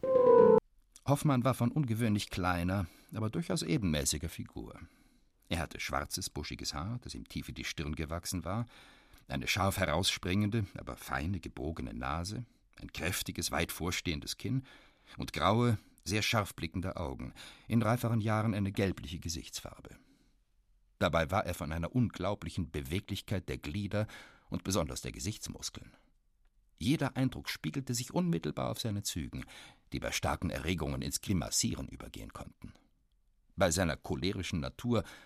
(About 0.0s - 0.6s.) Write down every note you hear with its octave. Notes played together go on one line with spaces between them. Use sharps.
C5
B4
A#4
A#2 F3 G#3 A4